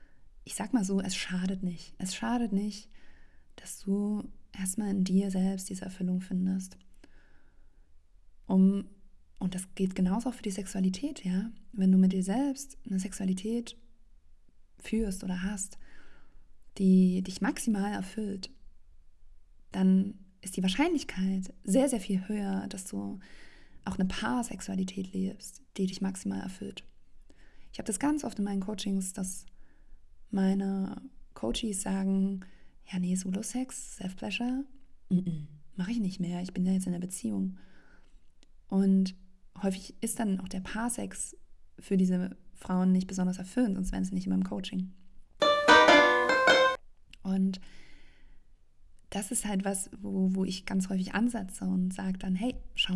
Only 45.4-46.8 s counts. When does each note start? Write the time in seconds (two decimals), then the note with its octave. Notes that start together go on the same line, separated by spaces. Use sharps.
45.42 D5
45.68 D#4 G4 B4 D#5
45.88 B3 D4 F4 F5
46.29 C5
46.47 C5 F#5